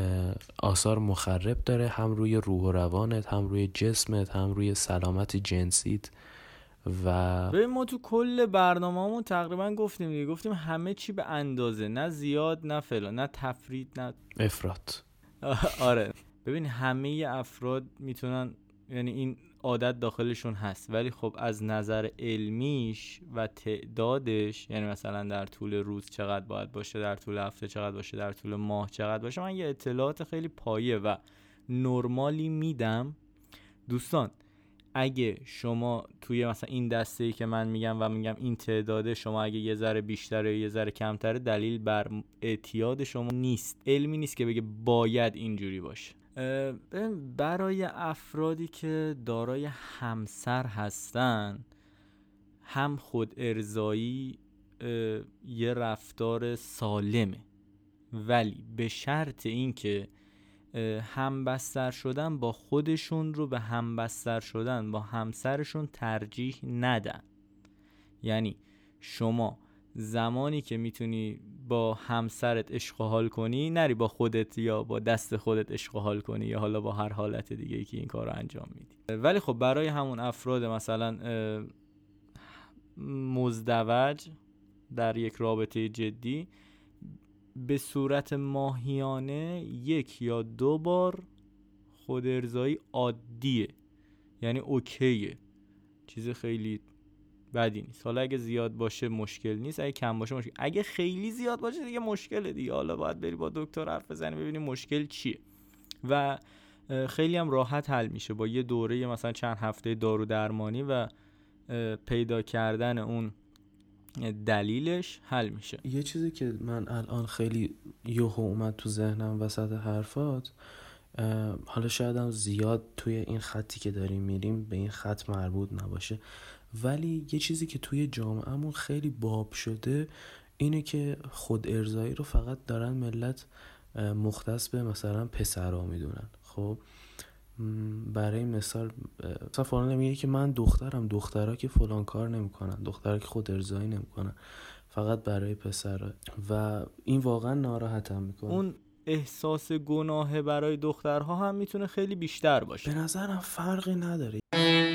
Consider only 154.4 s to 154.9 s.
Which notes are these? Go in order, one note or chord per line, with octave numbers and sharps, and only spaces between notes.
E3